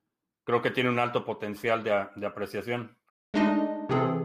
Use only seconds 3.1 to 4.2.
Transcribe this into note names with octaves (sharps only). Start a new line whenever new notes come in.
G#3 A3 D4 D#4 D#5
C3 E3 C4 G#4 A4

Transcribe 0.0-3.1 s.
creo que tiene un alto potencial de, apreciación.